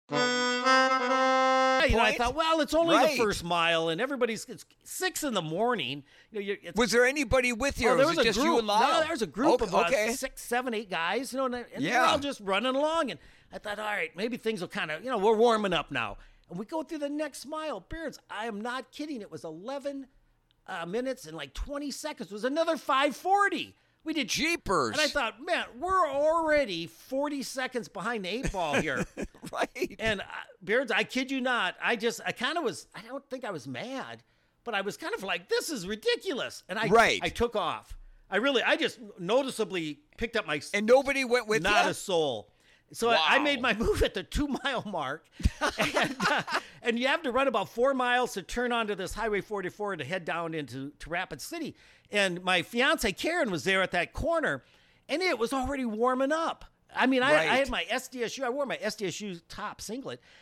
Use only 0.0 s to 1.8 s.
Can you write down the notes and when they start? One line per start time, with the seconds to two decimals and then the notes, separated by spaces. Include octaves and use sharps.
0.11 D3 B3
0.64 C4
0.89 C4
0.99 B3
1.09 C4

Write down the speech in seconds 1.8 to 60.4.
that you know, I thought, well, it's only Right. the first mile, and everybody's it's six in the morning. You know, you're, it's, Was there anybody with you, oh, or there was, was it a just group. you and Lyle? No, there was a group okay, of about okay. six, seven, eight guys. You know, and, and they're all just running along. And I thought, all right, maybe things will kind of, you know, we're warming up now. And we go through the next mile. Beards, I am not kidding. It was 11 uh, minutes and like 20 seconds. Was another 540. We did Jeepers. And I thought, man, we're already 40 seconds behind the eight ball here. right. And uh, Beards, I kid you not, I just, I kind of was, I don't think I was mad, but I was kind of like, this is ridiculous. And I, Right. I took off. I really, I just noticeably picked up my, and nobody went with not you? a soul. So I, I made my move at the two mile mark. and, uh, and you have to run about four miles to turn onto this Highway 44 to head down into to Rapid City. And my fiance Karen was there at that corner, and it was already warming up. I mean, I, Right. I had my SDSU, I wore my SDSU top singlet,